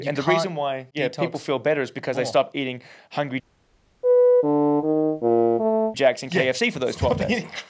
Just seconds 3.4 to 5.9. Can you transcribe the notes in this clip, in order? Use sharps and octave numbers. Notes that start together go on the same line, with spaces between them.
B4
D3
D#3
A#2
A3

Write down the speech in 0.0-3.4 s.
and the reason why yeah, detox people feel better is because they stop eating Hungry